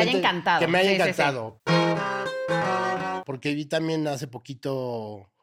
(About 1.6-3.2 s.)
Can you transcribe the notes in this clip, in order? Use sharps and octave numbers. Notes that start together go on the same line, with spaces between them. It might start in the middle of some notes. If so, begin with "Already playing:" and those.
E3 G#3 A#4
C3 G3
C5
E3 A3 C5
A#2 F#3
F#2 F#3